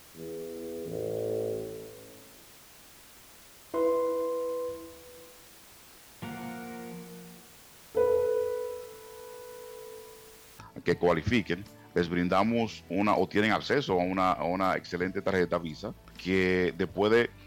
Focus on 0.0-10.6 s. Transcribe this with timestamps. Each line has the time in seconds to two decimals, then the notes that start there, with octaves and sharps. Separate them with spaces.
0.15 E2
0.86 A1
3.74 E4 B4 C6
6.22 F3 A#3 A#4 F#5
7.95 A4 B4